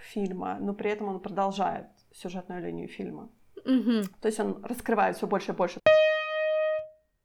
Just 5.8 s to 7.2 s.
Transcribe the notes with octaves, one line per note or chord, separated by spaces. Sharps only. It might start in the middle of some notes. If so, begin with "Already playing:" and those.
D#5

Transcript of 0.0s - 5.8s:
фильма, но при этом он продолжает сюжетную линию фильма. Mm-hmm. То есть он раскрывает все больше и больше.